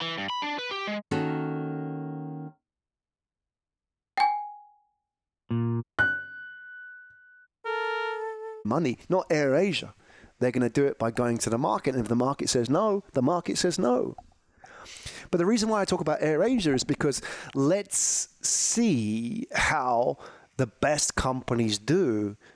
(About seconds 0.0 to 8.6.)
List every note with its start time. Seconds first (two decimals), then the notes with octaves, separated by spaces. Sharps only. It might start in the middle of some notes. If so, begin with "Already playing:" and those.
0.02 E3
0.18 G2
0.30 B5
0.42 D4
0.58 B4
0.71 G4
0.87 G#3
1.11 D#3 A#3 C#4 F#4 A4
4.18 G5 G#5
5.51 A#2
5.99 F#6
7.65 A4 A#4